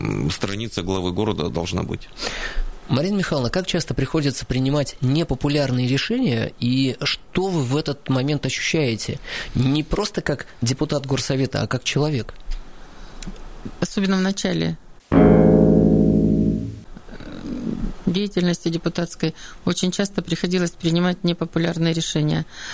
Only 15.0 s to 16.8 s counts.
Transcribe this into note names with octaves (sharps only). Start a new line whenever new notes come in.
A1 F2 G#2